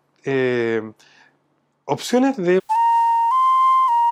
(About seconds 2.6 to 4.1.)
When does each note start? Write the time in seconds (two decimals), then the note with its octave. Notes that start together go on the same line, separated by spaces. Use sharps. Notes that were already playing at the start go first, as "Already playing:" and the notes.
2.70 A5
2.75 A#5
3.31 C6
3.88 A#5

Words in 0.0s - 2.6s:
eh, opciones de